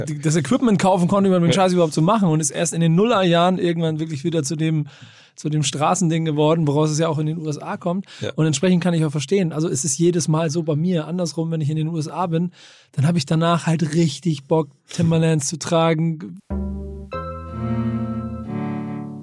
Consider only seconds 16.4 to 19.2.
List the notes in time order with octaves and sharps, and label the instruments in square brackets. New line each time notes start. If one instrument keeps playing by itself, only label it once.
[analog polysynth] D2 G3
E2 C5 E6
[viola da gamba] A#2 A3 A#3
A2 D3 F#3